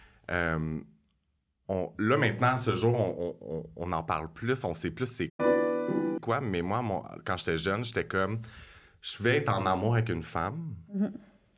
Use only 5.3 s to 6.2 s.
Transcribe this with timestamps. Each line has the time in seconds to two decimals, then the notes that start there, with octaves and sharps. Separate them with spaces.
5.39 E3 B3 D4 F#4 B4 D5
5.88 E3 G3 B3 D4 G4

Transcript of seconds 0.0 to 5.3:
euh, on, là maintenant ce jour on, on, on- en parle plus on sait plus c'est